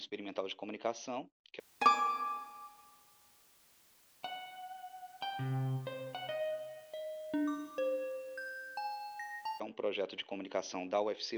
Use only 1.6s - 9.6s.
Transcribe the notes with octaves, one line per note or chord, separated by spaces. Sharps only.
G#5 D6
F#5
G5
C3
C5
F#5
D#5
D#5
D4
D6
C5
G6
G#5
A#6
A5